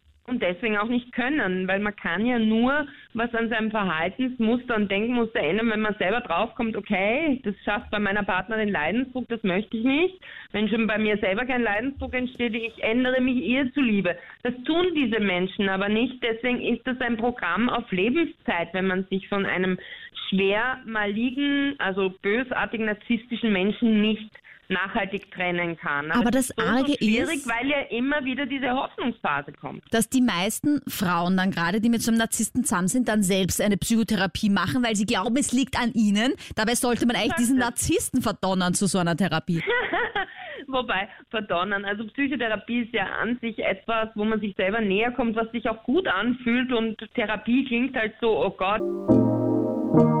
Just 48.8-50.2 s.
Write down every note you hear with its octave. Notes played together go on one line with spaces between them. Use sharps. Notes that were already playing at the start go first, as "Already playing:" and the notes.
Already playing: G3 D4 F4
A#2 A3 C4 D#4
D#3 A#3 D#4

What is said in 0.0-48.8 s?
und deswegen auch nicht können, weil man kann ja nur was an seinem Verhaltensmuster und Denkmuster ändern, wenn man selber draufkommt, okay, das schafft bei meiner Partnerin Leidensdruck, das möchte ich nicht. Wenn schon bei mir selber kein Leidensdruck entsteht, ich ändere mich ihr zuliebe. Das tun diese Menschen aber nicht, deswegen ist das ein Programm auf Lebenszeit, wenn man sich von einem schwer malignen, also bösartig narzisstischen Menschen nicht nachhaltig trennen kann. Aber es das ist so, Arge so schwierig, ist- weil ja immer wieder diese Hoffnungsphase kommt. Dass die meisten Frauen dann gerade, die mit so einem Narzissten zusammen sind, dann selbst eine Psychotherapie machen, weil sie glauben, es liegt an ihnen. Dabei sollte man eigentlich diesen Narzissten verdonnern zu so einer Therapie. Wobei, verdonnern, also Psychotherapie ist ja an sich etwas, wo man sich selber näher kommt, was sich auch gut anfühlt und Therapie klingt halt so, oh Gott.